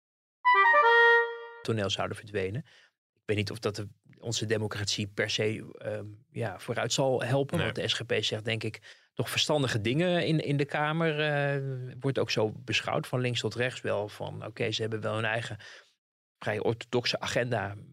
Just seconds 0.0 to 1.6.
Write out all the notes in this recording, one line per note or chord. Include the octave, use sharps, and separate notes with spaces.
B5
G4
A#5
D5
A#4